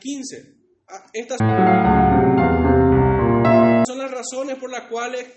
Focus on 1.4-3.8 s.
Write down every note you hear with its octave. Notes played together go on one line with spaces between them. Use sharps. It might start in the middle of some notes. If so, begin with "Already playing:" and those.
Already playing: A2
F#5
F#3
F5
C#2 F#5
C3
E2 F5
C3
C2
A#2
A#2 E5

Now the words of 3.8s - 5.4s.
son las razones por las cuales